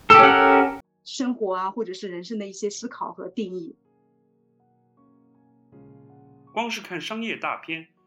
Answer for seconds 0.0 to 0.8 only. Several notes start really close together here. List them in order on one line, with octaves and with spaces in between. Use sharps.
A4 G4 C#4 F#5 A#4